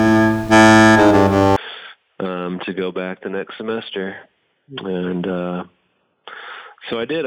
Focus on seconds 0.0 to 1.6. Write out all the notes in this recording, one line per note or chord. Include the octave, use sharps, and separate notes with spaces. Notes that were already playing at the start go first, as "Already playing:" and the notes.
Already playing: A2
A2
G#2
G2
G2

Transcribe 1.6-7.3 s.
um, to go back the next semester. And uh, so I did.